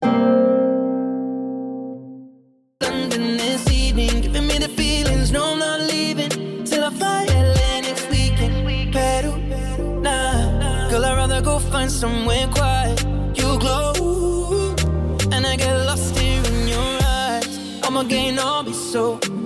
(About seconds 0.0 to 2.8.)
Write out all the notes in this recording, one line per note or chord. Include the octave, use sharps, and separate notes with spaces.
C3 G3 A#3 C4 C5 G5